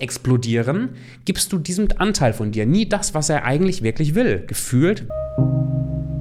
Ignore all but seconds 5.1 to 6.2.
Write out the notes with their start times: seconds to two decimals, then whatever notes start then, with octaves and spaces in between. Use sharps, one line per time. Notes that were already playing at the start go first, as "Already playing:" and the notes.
Already playing: C2 D#5
5.38 C3 D#3
5.84 C2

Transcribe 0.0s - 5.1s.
explodieren, gibst du diesem Anteil von dir nie das, was er eigentlich wirklich will, gefühlt,